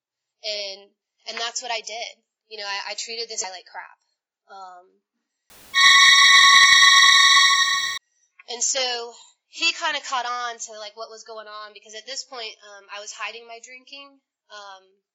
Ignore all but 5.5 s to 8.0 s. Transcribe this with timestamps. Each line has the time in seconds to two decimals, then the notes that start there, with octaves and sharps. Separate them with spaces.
5.72 C#6 A#6 B6